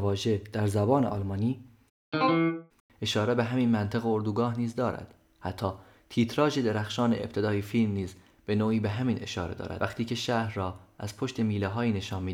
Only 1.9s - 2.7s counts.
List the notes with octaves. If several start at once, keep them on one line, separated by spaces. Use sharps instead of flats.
D#3
C4
E3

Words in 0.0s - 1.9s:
واژه در زبان آلمانی